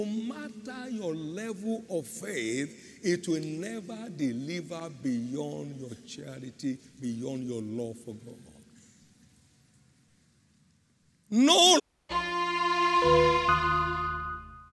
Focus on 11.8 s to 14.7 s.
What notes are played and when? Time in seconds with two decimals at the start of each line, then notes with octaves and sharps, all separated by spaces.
12.10 A#1 F4
13.02 F1 D#2 B4
13.48 D#2 D#6 F#6